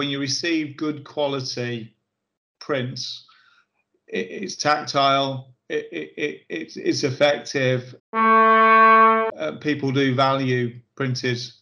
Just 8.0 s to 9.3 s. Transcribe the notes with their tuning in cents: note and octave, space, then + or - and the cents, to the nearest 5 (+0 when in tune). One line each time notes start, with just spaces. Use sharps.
A3 +20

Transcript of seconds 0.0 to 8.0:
When you receive good quality prints, it, it's tactile it, it, it, it's effective.